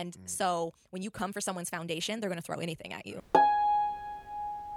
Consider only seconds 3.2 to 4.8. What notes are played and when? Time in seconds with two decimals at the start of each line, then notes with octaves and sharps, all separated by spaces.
3.35 G#5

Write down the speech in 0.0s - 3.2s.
and so when you come for someone's foundation they're going to throw anything at you.